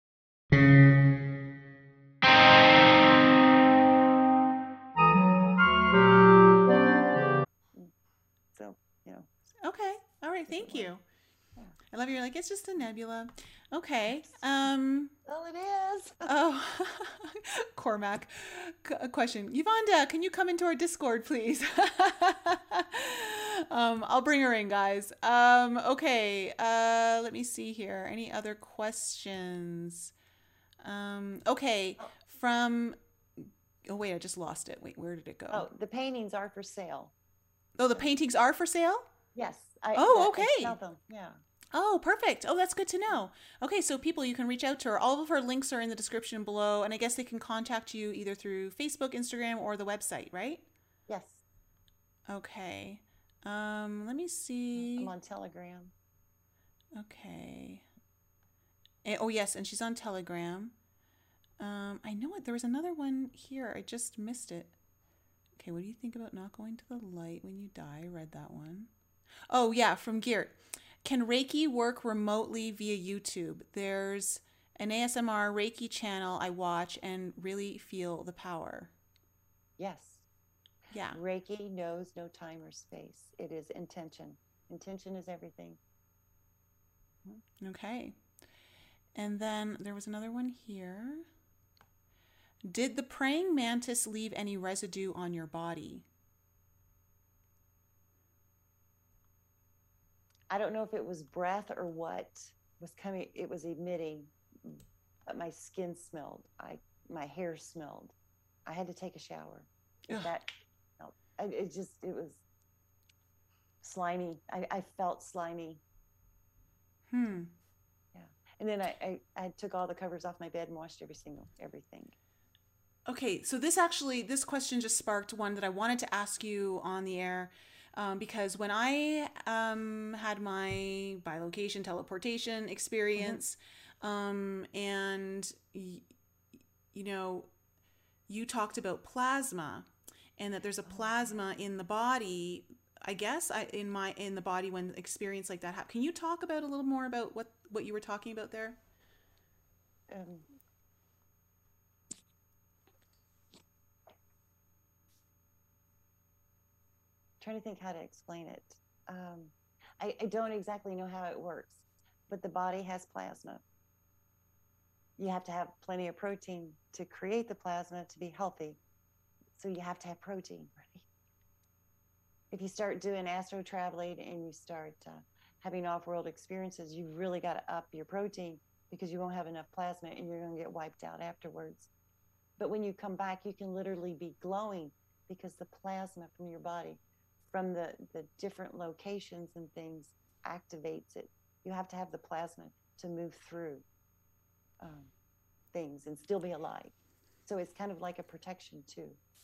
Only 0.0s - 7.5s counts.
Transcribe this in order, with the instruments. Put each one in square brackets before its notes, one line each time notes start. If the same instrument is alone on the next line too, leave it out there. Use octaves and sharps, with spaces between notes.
[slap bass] C#3
[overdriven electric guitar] C4 D#4
[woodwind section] C#2 E3 A4 A#5 D#6
F#3
D2 C6 C#6 F6
A#2 F#3 G4
B3 C#4 D4 C5 D5
C#3 E3 G4